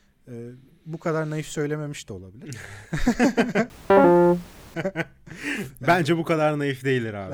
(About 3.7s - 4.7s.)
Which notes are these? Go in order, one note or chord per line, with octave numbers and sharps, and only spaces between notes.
G3
C#4
F3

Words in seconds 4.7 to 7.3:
Bence bu kadar naif değildir abi.